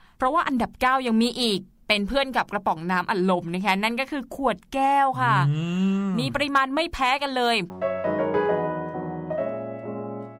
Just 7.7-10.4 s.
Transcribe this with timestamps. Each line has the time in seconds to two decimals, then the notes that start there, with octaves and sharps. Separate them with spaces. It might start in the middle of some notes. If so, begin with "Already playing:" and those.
Already playing: F#2
7.82 C#5 E5
8.04 F#2 D#3 G#3 B4 D#5
8.18 A#4 C#5
8.34 G#4 B4
8.49 E2 D#3 F#3 B4 D#5
8.93 E2 D#3 F#3
9.30 D#5
9.38 A#2 G#3 C#4 C#5 E5
9.83 A#2 G#3 C#4